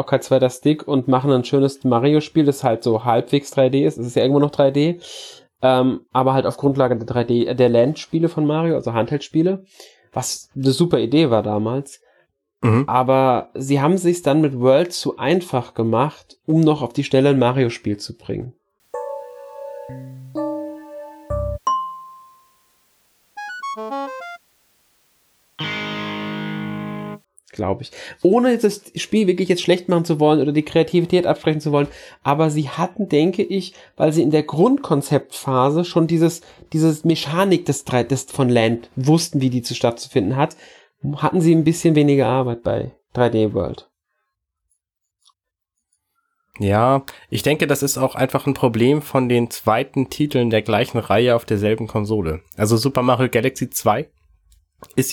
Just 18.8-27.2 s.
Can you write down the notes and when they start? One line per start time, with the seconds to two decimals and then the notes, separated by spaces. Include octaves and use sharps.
18.94 B4 C#5 D5 A5
19.89 C3
20.35 D#4 D5 A5
21.30 C2 G2 D5
21.67 C6
23.37 G#5
23.49 F#6
23.63 C#6
23.77 A3
23.90 C#4
24.07 C5
24.21 F5
25.60 D#3 G#3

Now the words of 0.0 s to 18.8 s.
auch kein zweiter Stick und machen ein schönes Mario-Spiel, das halt so halbwegs 3D ist. Es ist ja irgendwo noch 3D. Ähm, aber halt auf Grundlage der 3D, der Land-Spiele von Mario, also Handheld-Spiele. Was eine super Idee war damals. Mhm. Aber sie haben sich dann mit World zu einfach gemacht, um noch auf die Stelle ein Mario-Spiel zu bringen